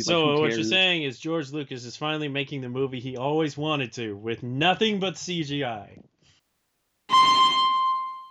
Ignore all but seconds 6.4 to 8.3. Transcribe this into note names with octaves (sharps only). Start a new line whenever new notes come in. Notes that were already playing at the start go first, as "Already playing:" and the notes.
C6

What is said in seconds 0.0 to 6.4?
So who what you're saying is George Lucas is finally making the movie he always wanted to, with nothing but CGI.